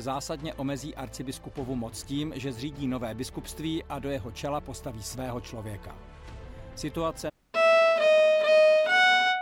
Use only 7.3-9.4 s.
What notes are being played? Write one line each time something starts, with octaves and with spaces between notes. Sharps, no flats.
E5
D#5
D#5
F#5